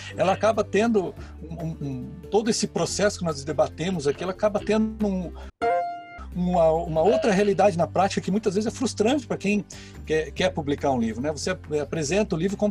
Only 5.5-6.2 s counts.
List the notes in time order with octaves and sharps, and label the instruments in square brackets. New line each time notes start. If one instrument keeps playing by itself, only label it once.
[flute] A#4 [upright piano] F5
[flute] C5